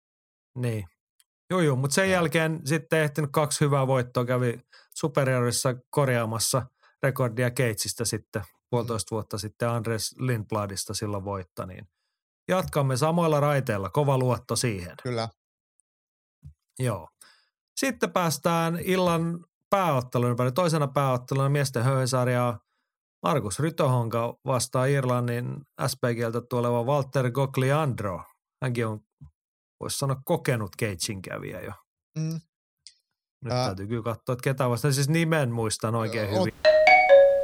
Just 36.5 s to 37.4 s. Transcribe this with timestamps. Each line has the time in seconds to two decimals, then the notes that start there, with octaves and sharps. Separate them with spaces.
36.65 D#5
36.87 F#5
37.09 C#5